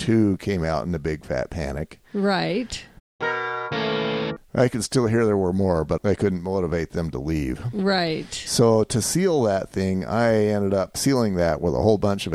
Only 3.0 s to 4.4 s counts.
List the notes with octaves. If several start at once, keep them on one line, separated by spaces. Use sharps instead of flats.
B2 A#4
D#2 E3 A3 A#3 C#4